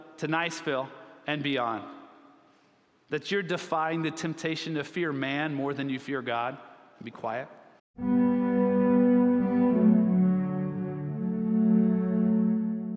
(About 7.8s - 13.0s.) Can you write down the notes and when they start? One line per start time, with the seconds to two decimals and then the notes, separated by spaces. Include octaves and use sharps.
7.99 G3 B3
9.38 G3 B3
9.72 F#3 A3
10.07 D3 F#3
10.76 D3 F#3
11.11 F#3 A3